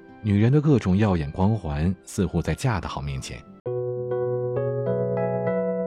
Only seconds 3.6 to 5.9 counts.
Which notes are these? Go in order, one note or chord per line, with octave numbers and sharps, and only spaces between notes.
B2 F#4 B4
G#3
F#4 B4
B2
B2 G#4 C#5
F#3 B4 E5
F#3 E5 G#5
F#3 B4 E5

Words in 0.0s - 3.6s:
女人的各种耀眼光环似乎在嫁得好面前